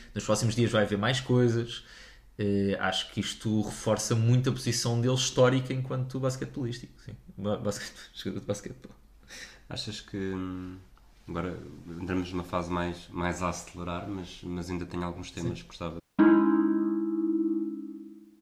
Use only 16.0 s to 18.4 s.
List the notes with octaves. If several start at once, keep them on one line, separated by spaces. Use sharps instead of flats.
G#3 C#4 D#4 E4